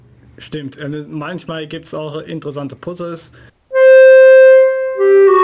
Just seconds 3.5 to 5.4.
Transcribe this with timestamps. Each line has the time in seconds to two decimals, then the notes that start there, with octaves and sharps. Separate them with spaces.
3.73 C5
4.98 G4
5.28 F#4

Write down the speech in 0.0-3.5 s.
Stimmt. Manchmal gibt es auch interessante Puzzles